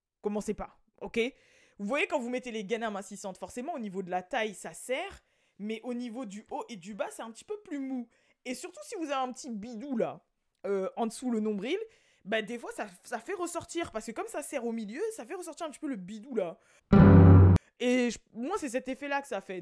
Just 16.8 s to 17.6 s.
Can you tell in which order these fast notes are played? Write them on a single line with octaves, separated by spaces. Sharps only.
G3 E3 F#2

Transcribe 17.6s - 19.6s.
Et moi, c'est cet effet-là que ça fait.